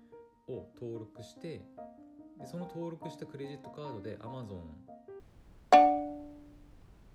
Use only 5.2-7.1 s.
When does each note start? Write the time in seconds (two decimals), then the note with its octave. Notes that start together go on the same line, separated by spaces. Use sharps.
5.72 D4 F#5